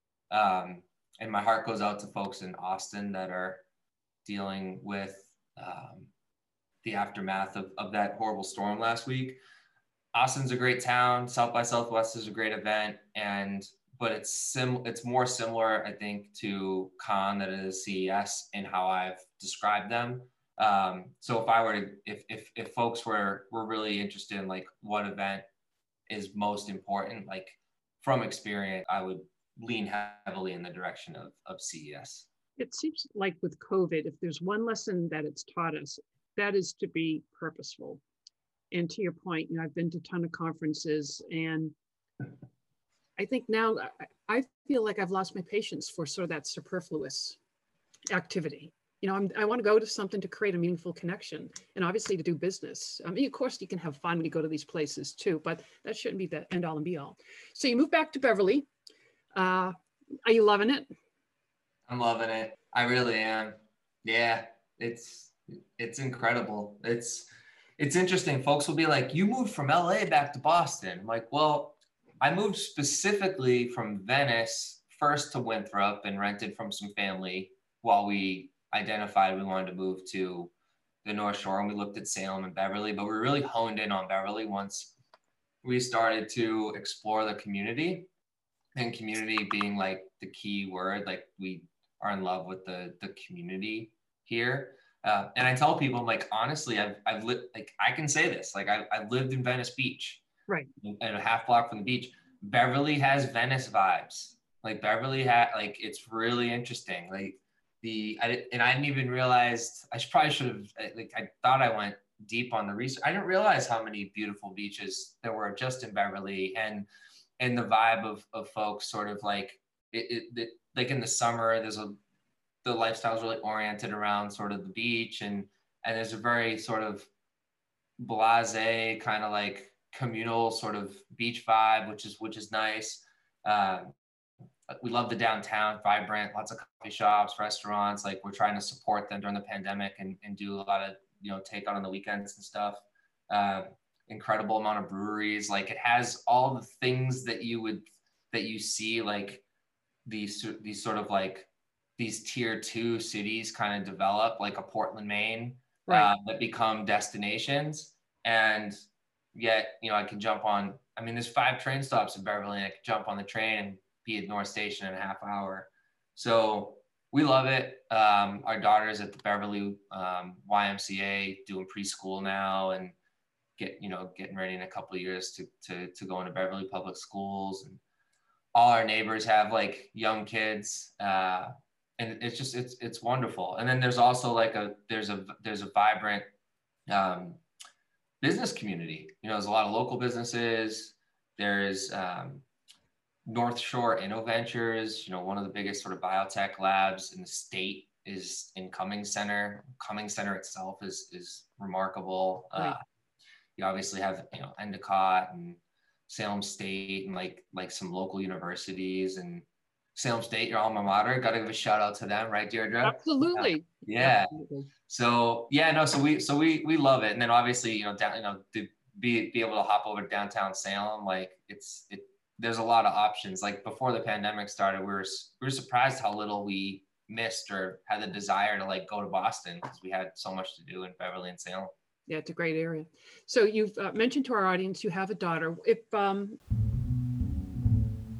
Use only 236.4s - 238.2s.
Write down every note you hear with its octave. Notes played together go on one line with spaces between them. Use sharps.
A2
B2
F#2
B2
A2